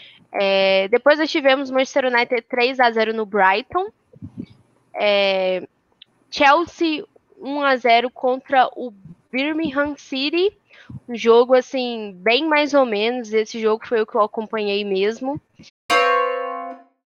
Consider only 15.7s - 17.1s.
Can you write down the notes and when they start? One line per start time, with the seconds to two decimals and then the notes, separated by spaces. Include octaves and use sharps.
15.90 C4 F4 B4 C#5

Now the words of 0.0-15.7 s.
É, depois nós tivemos Manchester United 3 a 0 no Brighton. É, Chelsea 1 a 0 contra o Birmingham City. Um jogo assim, bem mais ou menos. Esse jogo foi o que eu acompanhei mesmo.